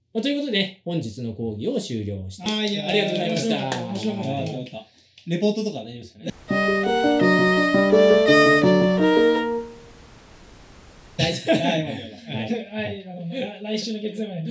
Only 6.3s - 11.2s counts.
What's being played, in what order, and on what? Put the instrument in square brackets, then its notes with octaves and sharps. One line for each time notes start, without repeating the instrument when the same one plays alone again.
[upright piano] G3 [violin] D#5
[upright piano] G4
[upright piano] A#3 [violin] F#5
[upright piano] D4
[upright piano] F#3 [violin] D#5
[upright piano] F#3
D4
G3
[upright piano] A3 [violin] D5
[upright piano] A3
[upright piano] D3 [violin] D#5
[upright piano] D3
[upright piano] F#3 [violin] D5
[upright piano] F#3
[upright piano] D#4 [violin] A#4
[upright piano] A#3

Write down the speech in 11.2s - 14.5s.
大丈夫はい、はい来週の月曜までに。